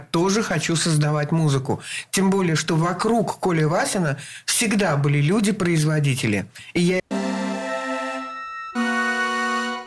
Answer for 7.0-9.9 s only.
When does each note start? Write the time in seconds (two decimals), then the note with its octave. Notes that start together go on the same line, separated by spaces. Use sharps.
7.11 G3 A#3 C4 E5 A5
7.66 E6 A#6
8.75 A#3 F#4 B4 F#5 C#6 D#6 F6 F#6